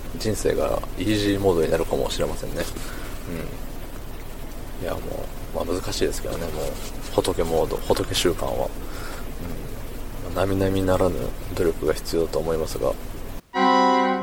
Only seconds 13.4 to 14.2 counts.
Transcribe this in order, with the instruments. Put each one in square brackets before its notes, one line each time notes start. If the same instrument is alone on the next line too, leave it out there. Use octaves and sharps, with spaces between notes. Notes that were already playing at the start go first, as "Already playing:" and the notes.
[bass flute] G3 [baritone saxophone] C4 [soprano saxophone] F#4 [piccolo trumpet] B5